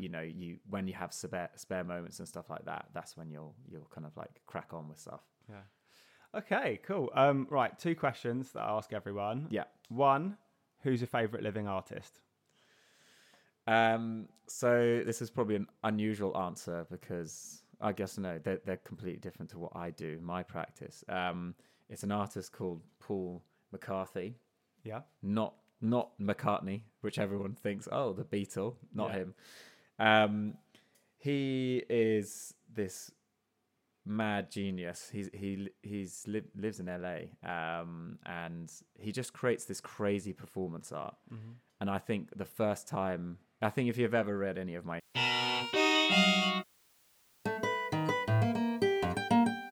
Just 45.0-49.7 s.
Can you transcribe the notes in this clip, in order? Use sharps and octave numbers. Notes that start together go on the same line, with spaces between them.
B2 A#4
D#4 F#4 G4 D#5
F#3 G3 D#5 F5
A3
B4
D#3
B4
A2
A#3
A#3
G4
F2
G5
A#3
G5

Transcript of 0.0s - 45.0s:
you know you when you have spare spare moments and stuff like that that's when you'll you'll kind of like crack on with stuff yeah. Okay, cool. Um, right, two questions that I ask everyone. yeah One, who's your favorite living artist? Um so this is probably an unusual answer because i guess no they're, they're completely different to what i do my practice um it's an artist called paul mccarthy Yeah. not not mccartney which everyone thinks oh the beatle not Yeah. him um he is this mad genius he's he he's li- lives in la um and he just creates this crazy performance art Mm-hmm. and i think the first time i think if you've ever read any of my